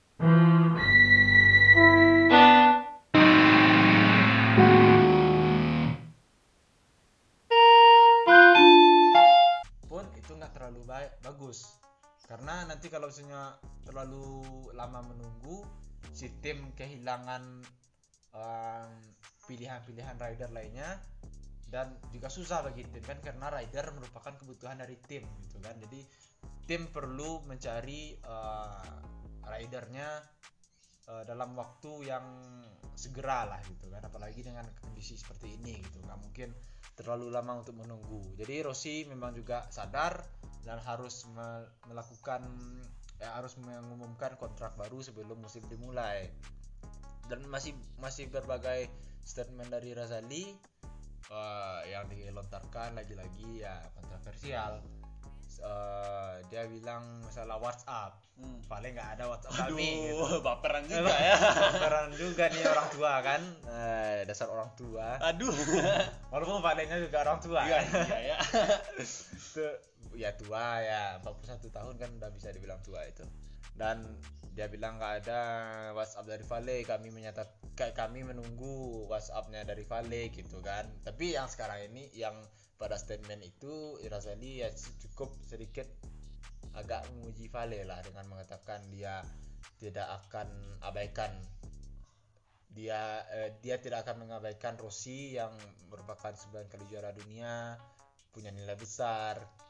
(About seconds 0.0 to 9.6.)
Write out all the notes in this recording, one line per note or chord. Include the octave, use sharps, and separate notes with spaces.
E3 F3
G1 B6
E4
B3 D4
A2 F#3 G#3 C4 D#4
D#2 A#2 G#3 F#4 F#5
A#4
F4 B5 F#6 G6
D4 F4 A5 D#7
F5 G#5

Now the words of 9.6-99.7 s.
pun itu nggak terlalu baik bagus. Karena nanti kalau misalnya terlalu lama menunggu si tim kehilangan pilihan-pilihan rider lainnya dan juga susah bagi tim kan karena rider merupakan kebutuhan dari tim gitu kan. Jadi tim perlu mencari eh, ridernya eh, dalam waktu yang segera lah gitu kan apalagi dengan kondisi seperti ini gitu. Nggak mungkin terlalu lama untuk menunggu. Jadi Rossi memang juga sadar dan harus me- melakukan ya, harus mengumumkan kontrak baru sebelum musim dimulai. Dan masih masih berbagai statement dari Razali eh, yang dilontarkan lagi-lagi ya kontroversial Eh, dia bilang masalah WhatsApp Hmm. paling nggak ada WhatsApp kami gitu. Aduh, baperan juga ya. Baperan juga nih orang tua kan Eh, dasar orang tua Aduh. walaupun Valenya juga orang tua Iya, kan iya ya. itu ya tua ya 41 tahun kan udah bisa dibilang tua itu dan dia bilang nggak ada WhatsApp dari Vale. Kami menyatakan kami menunggu WhatsAppnya dari Vale gitu kan. Tapi yang sekarang ini yang pada statement itu Irazali ya cukup sedikit agak menguji Vale lah dengan mengatakan dia tidak akan abaikan. Dia eh, dia tidak akan mengabaikan Rossi yang merupakan 9 kali juara dunia punya nilai besar